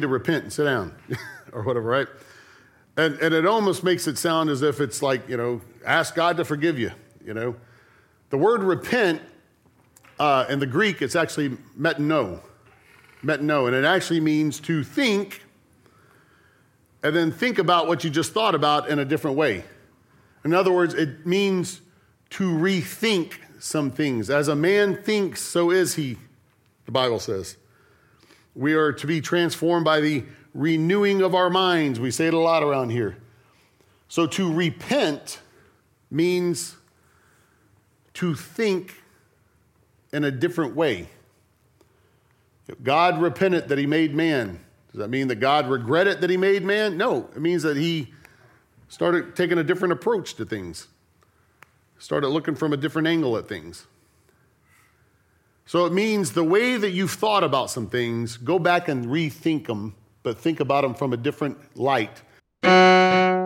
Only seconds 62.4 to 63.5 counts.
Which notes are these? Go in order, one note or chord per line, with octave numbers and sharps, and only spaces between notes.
F#3